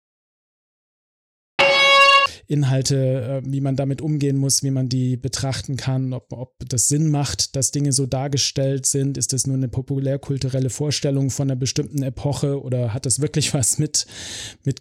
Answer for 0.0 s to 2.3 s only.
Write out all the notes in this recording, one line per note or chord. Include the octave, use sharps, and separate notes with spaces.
C#5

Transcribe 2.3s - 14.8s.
Inhalte, äh, wie man damit umgehen muss, wie man die betrachten kann, ob, ob das Sinn macht, dass Dinge so dargestellt sind, ist das nur eine populärkulturelle Vorstellung von einer bestimmten Epoche oder hat das wirklich was mit, mit